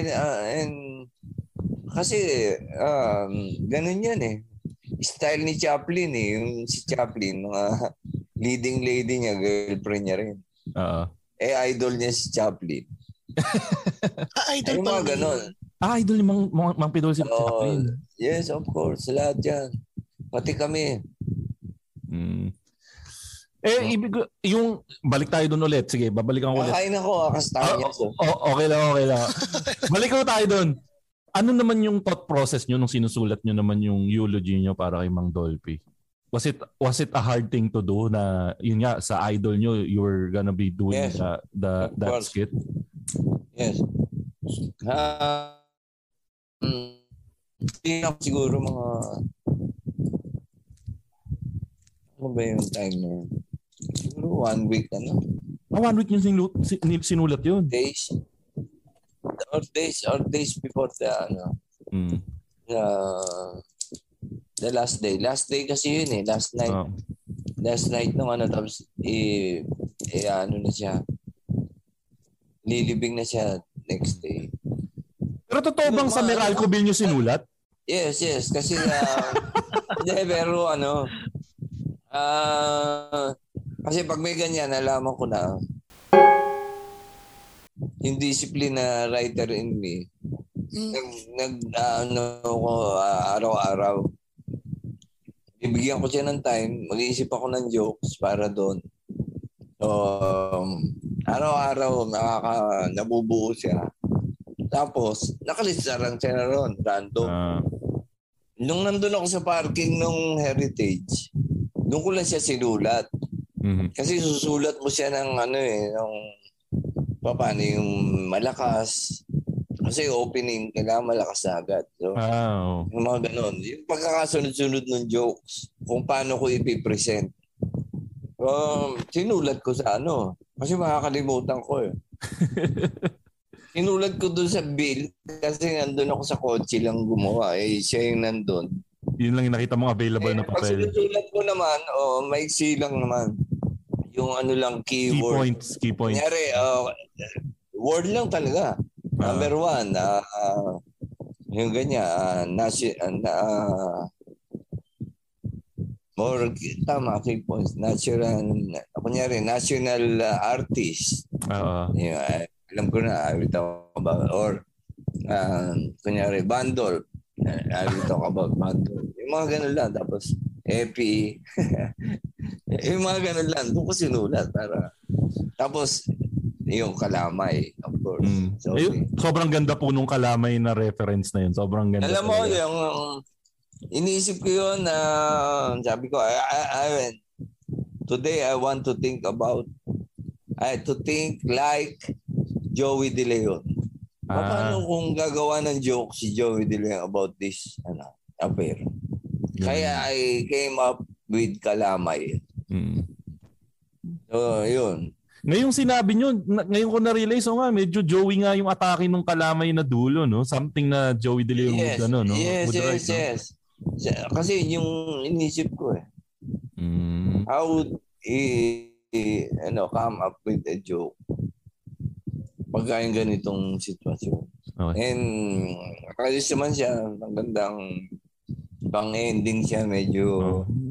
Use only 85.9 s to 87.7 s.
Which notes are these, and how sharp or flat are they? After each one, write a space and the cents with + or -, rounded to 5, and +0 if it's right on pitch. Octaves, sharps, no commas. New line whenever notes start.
G4 +45 C#5 +0 G#5 +0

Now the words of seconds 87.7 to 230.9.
yung discipline na writer in me, nag, nag ah, ano ko, ah, araw-araw, bibigyan ko siya ng time, mag-iisip ako ng jokes para doon. So, um, araw-araw, nakaka, nabubuo siya. Tapos, nakalista lang siya na ron, random. Ah. Nung nandun ako sa parking ng Heritage, doon ko lang siya sinulat. Mhm. Kasi susulat mo siya ng ano eh, ng paano yung malakas. Kasi opening, kailangan malakas na agad. So, Ah, oo. yung mga ganon. Yung pagkakasunod-sunod ng jokes, kung paano ko ipipresent. Um, sinulat ko sa ano, kasi makakalimutan ko eh. sinulat ko doon sa bill kasi nandun ako sa kotse lang gumawa. Eh, siya yung nandun. Yun lang yung nakita mong available na Eh, Pag papel. sinusulat ko naman, oh, maiksi lang naman. Yung ano lang, Key keyword. points, key points. Kunyari, oh, word lang talaga. Ah. Number one, ah, ah, yung ganyan, uh, nasi, ah, na, ah, more, tama, key points, natural, kunyari, national ah, artist. Oo. Yung, ah, alam ko na, I will talk about, or, ah, kunyari, bundle. I will talk about bundle. Yung mga ganun lang. Tapos, epi. yung mga ganun lang. Doon ko sinulat. Para, tapos, yung kalamay, of course. Mm. So, Eh, sobrang ganda po nung kalamay na reference na yun. Sobrang ganda. alam mo, talaga. yung, iniisip ko yun na, sabi ko, I, I, I- today I want to think about, I to think like Joey De Leon. Ah. Paano kung gagawa ng joke si Joey De Leon about this ano, affair? Kaya I came up with Kalamay. Mm. So, yun. Ngayong sinabi nyo, ngayon ko na-realize, oh nga, medyo Joey nga yung atake ng kalamay na dulo, no? Something na Joey De Leon Yes, would, ano, no? yes, would yes, no? yes. Sa- Kasi yung inisip ko eh. Mm. How would he, he, ano, come up with a joke pagka yung ganitong sitwasyon? Okay. And ayos naman siya. Magandang pang-ending siya. Medyo Oh.